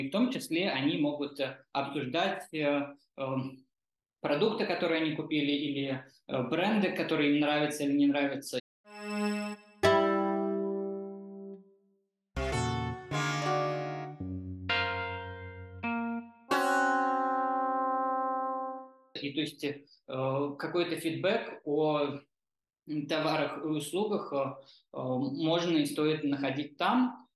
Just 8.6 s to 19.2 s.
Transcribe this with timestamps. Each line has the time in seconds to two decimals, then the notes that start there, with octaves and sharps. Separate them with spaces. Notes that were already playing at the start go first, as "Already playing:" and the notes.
8.84 G#3 E7
9.83 G3 E4
12.36 C2 C3
12.52 E2 A#2 C#3 F#4 A4
13.11 D3 D#3 G#3 A#3
13.42 F#4 D5
14.20 F#2
14.69 A#4 C5 F5
15.84 A#3
16.51 C4 C#4 F#4